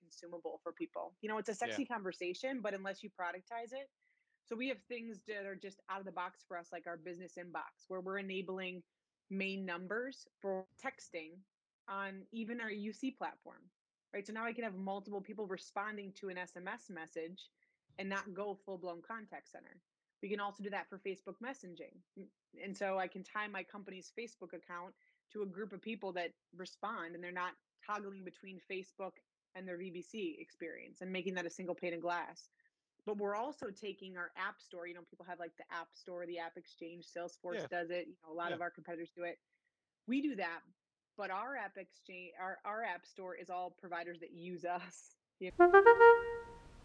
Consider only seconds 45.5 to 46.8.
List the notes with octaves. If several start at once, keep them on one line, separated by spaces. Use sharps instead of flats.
F4
G4
A#4
A#4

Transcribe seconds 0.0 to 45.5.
consumable for people. You know, it's a sexy conversation, but unless you productize it, so we have things that are just out of the box for us, like our business inbox, where we're enabling main numbers for texting on even our UC platform, right? So now I can have multiple people responding to an SMS message and not go full blown contact center. We can also do that for Facebook messaging. Mm, and so I can tie my company's Facebook account to a group of people that respond and they're not toggling between Facebook and their VBC experience and making that a single pane of glass. but we're also taking our app store. You know, people have like the app store, the app exchange, Salesforce Yeah. does it. You know, a lot Yeah. of our competitors do it. We do that, but our app exchange, our, our app store is all providers that use us, you